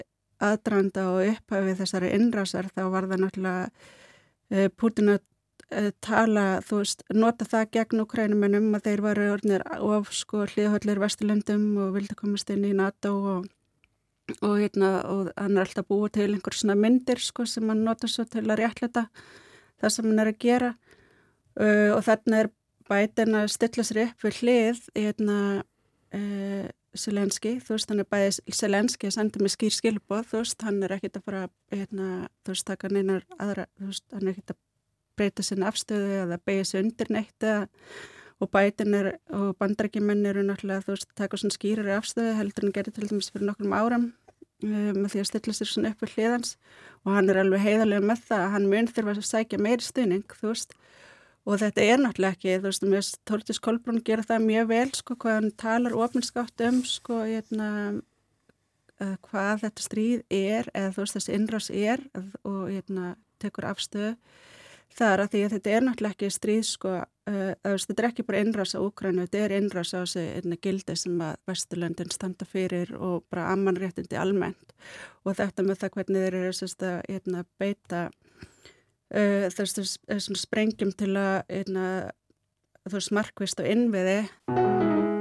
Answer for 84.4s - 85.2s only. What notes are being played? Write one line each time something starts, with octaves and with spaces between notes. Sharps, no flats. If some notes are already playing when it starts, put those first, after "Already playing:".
B2
F#4
G#3
G#3 E4
D#4
G#3 E4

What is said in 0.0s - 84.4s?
aðdraanda og upphæfi þessari innrásar þá var það náttúrulega uh, Putin að tala, þú veist, nota það gegn ukrænumennum að þeir varu orðinir of sko hlýðhöllir vesturlöndum og vildi komast inn í NATO og, og hérna, og hann er alltaf búið til einhver svona myndir sko sem hann nota svo til að réttleta það sem hann er að gera. Uh, og þarna er bætin að stilla sér upp við hlið hérna uh, Selenski, þú veist, hann er bæðið Selenski að senda mig skýr skilbóð, þú veist, hann er ekkit að fara, hérna, þú veist, taka neinar aðra, þú veist, hann er ekkit að breyta sinna afstöðu eða beigja sér undir neitt eða, og bætin er, og bandrækjumenn eru náttúrulega, þú veist, taka svona skýrari afstöðu heldur en gerir til dæmis fyrir nokkrum áram um, með því að stilla sér svona upp við hliðans og hann er alveg heiðarlega með það að hann mun þurfa að sækja meiri stuðning, þú veist, og þetta er náttúrulega ekki, þú veist, mér Tórtis Kolbrún gera það mjög vel, sko, hvað hann talar ofinskátt um, sko, hérna, uh, hvað þetta stríð er, eða þú veist, þessi innrás er og, hérna, tekur afstöðu þar að því að þetta er náttúrulega ekki stríð, sko, uh, þetta er ekki bara innrás á Ukrænu, þetta er innrás á einna gildi sem að Vesturlöndin standa fyrir og bara ammanréttindi almennt. Og þetta með það hvernig þeir eru sérst að hérna, beita uh, þessum sprengjum til að einna, þú veist, markvist og innviði,